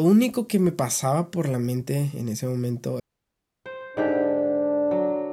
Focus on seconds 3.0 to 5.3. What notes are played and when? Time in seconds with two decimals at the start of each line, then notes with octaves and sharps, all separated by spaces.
3.66 C5
3.97 G#2 D3 D4 G4
4.91 F#3